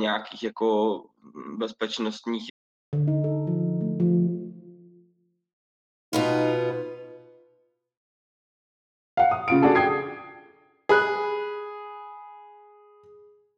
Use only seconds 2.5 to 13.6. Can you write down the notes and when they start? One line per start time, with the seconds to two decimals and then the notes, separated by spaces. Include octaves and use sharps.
2.93 D3
3.08 D#4
3.24 A4
3.47 F3
3.81 A3
4.00 F3
6.13 B2 B3 D#4 F4
9.17 F5 F#5
9.31 D#6
9.48 C#3 F4 D7
9.62 D4 F#4 G#4 A4
9.75 G5 D#6 G#6 C7
10.89 G#4 B5 F#6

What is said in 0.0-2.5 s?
nějakých jako bezpečnostních